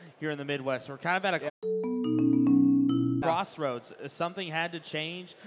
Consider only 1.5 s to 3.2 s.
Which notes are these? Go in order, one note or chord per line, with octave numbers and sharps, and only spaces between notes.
F#3 A4
B3
B2 D#4
C#4
B3
F#3 C#4
B2 E4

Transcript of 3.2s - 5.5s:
crossroads. Something had to change.